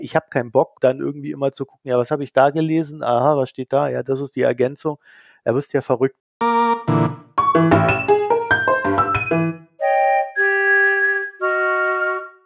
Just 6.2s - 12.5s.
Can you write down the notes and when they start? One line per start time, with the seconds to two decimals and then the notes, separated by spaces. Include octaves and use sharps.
6.41 A#3 A#4 D6
6.88 A#2 D3 E3
7.38 C#6
7.55 E3
7.71 A1
7.89 E7
8.08 G#4
8.30 A#4
8.51 G6
8.68 C5
8.85 G2
8.98 E6
9.15 D#7
9.31 E3
9.81 C#5 D#5 G5
10.36 G4 G#6
11.41 F#4 D#5 C#6 F6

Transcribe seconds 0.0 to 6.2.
ich habe keinen Bock, dann irgendwie immer zu gucken, ja, was habe ich da gelesen? Aha, was steht da? Ja, das ist die Ergänzung er wirst ja verrückt.